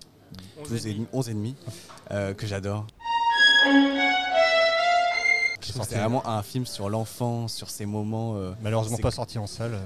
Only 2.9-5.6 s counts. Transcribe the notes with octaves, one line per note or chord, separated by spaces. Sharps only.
A#5
G#6
C#4
F#5
E5
F5
C7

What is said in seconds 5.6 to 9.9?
Je trouve que C'est vraiment un film sur l'enfant, sur ses moments. euh, Malheureusement pas sorti en salle.